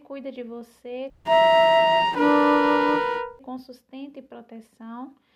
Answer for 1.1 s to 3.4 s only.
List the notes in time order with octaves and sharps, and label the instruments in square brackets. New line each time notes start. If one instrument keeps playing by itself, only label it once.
[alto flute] E5 [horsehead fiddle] A#5
[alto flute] D4 [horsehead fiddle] A#4 B4